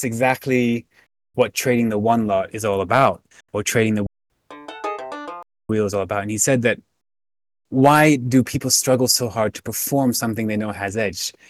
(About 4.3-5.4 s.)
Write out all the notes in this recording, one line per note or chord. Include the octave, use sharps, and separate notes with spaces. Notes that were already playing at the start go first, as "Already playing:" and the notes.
D3
A4 F#5
G#4 A4 D#5
C3
D4
F3